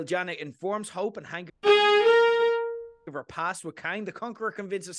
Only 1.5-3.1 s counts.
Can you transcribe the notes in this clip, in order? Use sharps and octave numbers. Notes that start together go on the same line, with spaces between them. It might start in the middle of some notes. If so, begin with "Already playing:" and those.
G#4
A#4